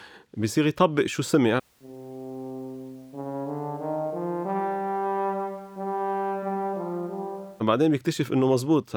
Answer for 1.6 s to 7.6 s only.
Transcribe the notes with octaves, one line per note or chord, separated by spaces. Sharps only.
C3
C#3
D3
D#3
F3
G3
G3
G3
F3
G3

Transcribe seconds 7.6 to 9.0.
بعدين بيكتشف إنه مزبوط.